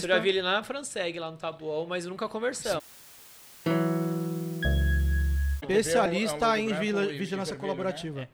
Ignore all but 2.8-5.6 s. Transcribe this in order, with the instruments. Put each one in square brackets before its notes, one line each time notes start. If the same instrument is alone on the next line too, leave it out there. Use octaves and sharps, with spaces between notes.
[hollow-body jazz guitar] E3 F#3
[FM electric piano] C#2 G#6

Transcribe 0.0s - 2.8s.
Eu já vi ele lá na Franseg, lá no Tabuão, mas nunca conversamos.